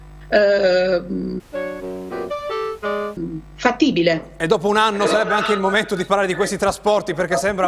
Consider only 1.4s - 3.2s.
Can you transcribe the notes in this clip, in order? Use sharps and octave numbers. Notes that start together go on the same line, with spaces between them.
F#3 D4 C#5
F#2
F#2 A#2 B3 G4
D5
G4 A4
G#3 D5